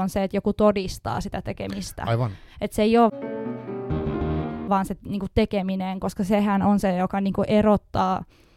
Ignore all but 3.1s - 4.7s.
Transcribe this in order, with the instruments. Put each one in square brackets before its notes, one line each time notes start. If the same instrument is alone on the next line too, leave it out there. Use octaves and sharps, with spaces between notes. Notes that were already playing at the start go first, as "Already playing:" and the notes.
Already playing: [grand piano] B2 C#4
A3
B2
G3
[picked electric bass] D#2 D#3 [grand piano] G3
[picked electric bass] D2 D3
[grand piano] F4
[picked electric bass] D#2 D#3
[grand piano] A#3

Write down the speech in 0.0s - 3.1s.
on se, että joku todistaa sitä tekemistä. Aivan. Että se ei ole